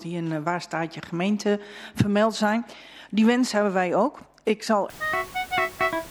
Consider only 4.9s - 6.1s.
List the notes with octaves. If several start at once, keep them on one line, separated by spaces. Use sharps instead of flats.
D#5
F#4 E5
F#5
F#5
F#4 E5
F#4 E5
E4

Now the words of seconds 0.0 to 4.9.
die in uh, waar staat je gemeente vermeld zijn. Die wens hebben wij ook. Ik zal